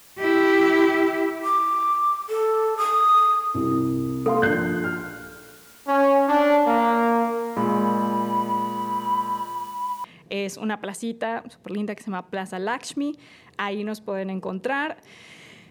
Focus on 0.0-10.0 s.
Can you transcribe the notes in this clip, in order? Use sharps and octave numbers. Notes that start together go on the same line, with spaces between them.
E4 G4
D6
A4
D#6
C2
A#3 A4 F5 C6
A#1 D4 F#6 G6 C7
F6
C#4
D4
A#3
A#2 G#3 B5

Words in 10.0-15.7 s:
Es una placita súper linda que se llama Plaza Lakshmi. Ahí nos pueden encontrar.